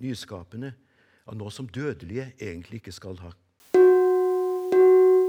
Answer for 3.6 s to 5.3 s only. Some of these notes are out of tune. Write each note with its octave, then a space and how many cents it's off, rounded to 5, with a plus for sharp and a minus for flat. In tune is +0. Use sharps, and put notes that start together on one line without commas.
F#4 -10
F#4 +10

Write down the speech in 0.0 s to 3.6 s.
nyskapende, av noe som dødelige egentlig ikke skal ha